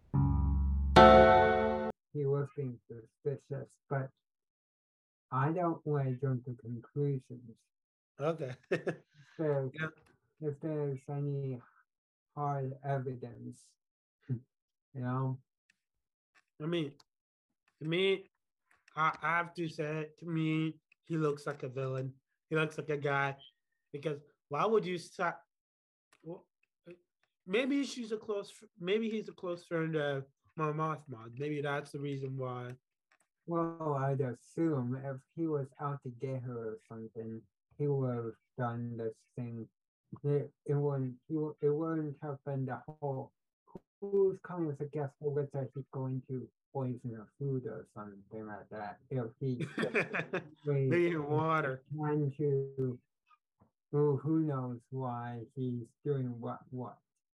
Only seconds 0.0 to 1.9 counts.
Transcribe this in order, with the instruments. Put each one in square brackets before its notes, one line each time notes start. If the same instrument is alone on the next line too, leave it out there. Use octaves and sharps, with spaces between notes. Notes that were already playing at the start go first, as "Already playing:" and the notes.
[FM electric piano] C#2 F#2
[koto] A3 [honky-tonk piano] F#4 [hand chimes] A4 C5 F#5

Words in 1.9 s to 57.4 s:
he was being suspicious, but I don't want to jump to conclusions. Okay. So Yeah. if there's any hard evidence, you know, I mean, to me, I, have to say, to me, he looks like a villain. He looks like a guy because why would you stop? Well, maybe she's a close. Maybe he's a close friend of Mon Mothma. Maybe that's the reason why. well, I'd assume if he was out to get her or something, he would have done this thing. It, it wouldn't, he, it wouldn't have been the whole, who's coming as a guest, like he's going to poison her food or something like that. If he Maybe water. trying to, who, who knows why he's doing what, what.